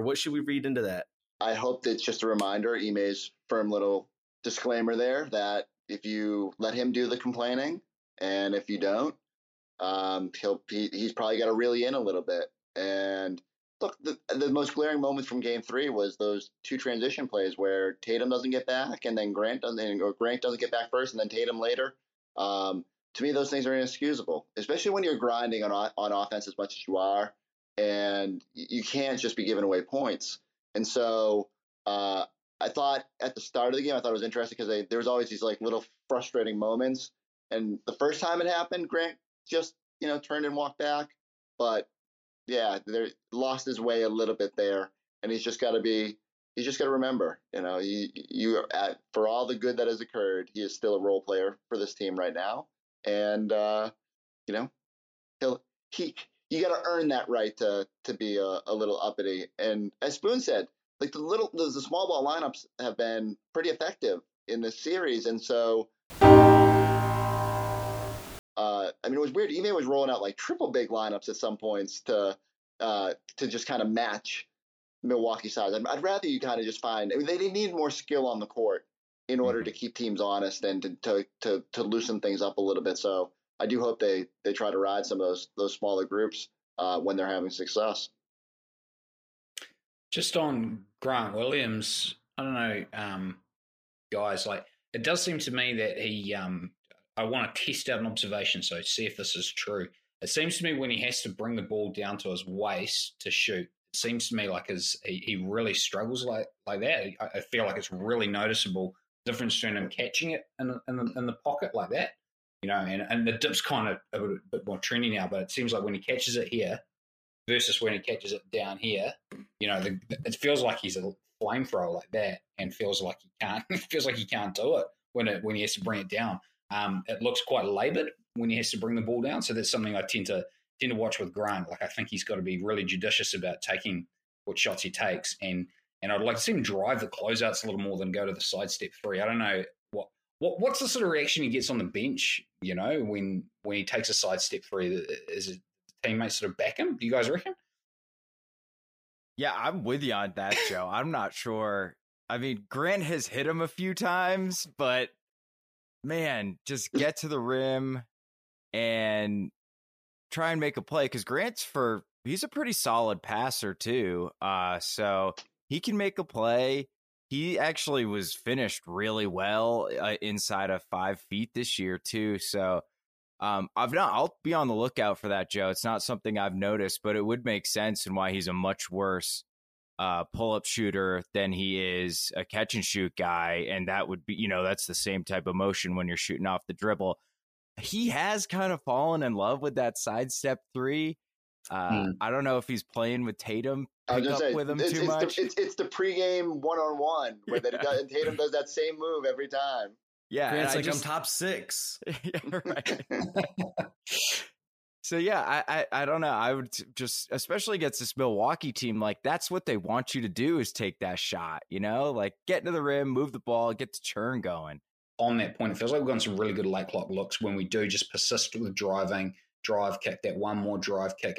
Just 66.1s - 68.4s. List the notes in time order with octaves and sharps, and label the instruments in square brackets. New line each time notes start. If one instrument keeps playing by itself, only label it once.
[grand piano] A1 D#4 G4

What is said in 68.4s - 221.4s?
uh, I mean, it was weird. Ime was rolling out like triple big lineups at some points to uh, to just kind of match Milwaukee size. I'd, I'd rather you kind of just find. I mean, they need more skill on the court in order mm-hmm. to keep teams honest and to, to, to to loosen things up a little bit. So I do hope they they try to ride some of those those smaller groups uh, when they're having success. Just on Grant Williams, I don't know, um, guys. Like it does seem to me that he. Um, I want to test out an observation, so see if this is true. It seems to me when he has to bring the ball down to his waist to shoot, it seems to me like his he, he really struggles like like that. I, I, feel like it's really noticeable difference between him catching it in, in, the, in the pocket like that, you know, and, and the dip's kind of a bit, a bit more trendy now, but it seems like when he catches it here versus when he catches it down here, you know, the, it feels like he's a flamethrower like that, and feels like he can't. feels like he can't do it when it when he has to bring it down. Um, it looks quite laboured when he has to bring the ball down. So that's something I tend to tend to watch with Grant. Like I think he's got to be really judicious about taking what shots he takes, and and I'd like to see him drive the closeouts a little more than go to the side step three. I don't know what what what's the sort of reaction he gets on the bench. You know, when when he takes a side step three, is it teammates sort of back him? Do you guys reckon? Yeah, I'm with you on that, Joe. I'm not sure. I mean, Grant has hit him a few times, but man, just get to the rim and try and make a play because Grant's for he's a pretty solid passer too. Uh, so he can make a play. He actually was finished really well uh, inside of five feet this year too. So um, I've not. I'll be on the lookout for that, Joe. It's not something I've noticed, but it would make sense and why he's a much worse uh, pull up shooter than he is a catch and shoot guy. And that would be, you know, that's the same type of motion when you're shooting off the dribble. He has kind of fallen in love with that sidestep three. Uh, hmm. I don't know if he's playing with Tatum pick up say, with him it's, too it's much. The, it's, it's the pregame one on one where yeah. does, Tatum does that same move every time. Yeah, it's like just, I'm top six. yeah, right. So yeah, I, I, I don't know. I would just, especially against this Milwaukee team, like that's what they want you to do is take that shot. You know, like get to the rim, move the ball, get the churn going. On that point, it feels like we've gotten some really good late clock looks when we do just persist with driving, drive kick, that one more drive kick.